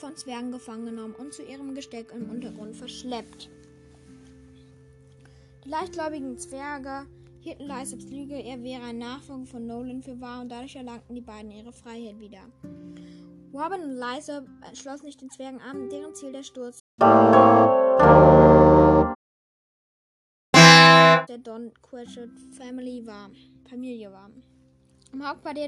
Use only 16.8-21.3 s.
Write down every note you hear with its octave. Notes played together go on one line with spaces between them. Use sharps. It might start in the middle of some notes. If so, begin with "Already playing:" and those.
A2 G3 A3 A#3
C4 C#5
D#2 D#3 F#3 A#3 D4
E3 C4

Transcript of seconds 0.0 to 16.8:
von Zwergen gefangen genommen und zu ihrem Gesteck im Untergrund verschleppt. Die leichtgläubigen Zwerge hielten Lysaps Lüge, er wäre ein Nachfolger von Nolan für wahr und dadurch erlangten die beiden ihre Freiheit wieder. Robin und Lysop schlossen sich den Zwergen an, deren Ziel der Sturz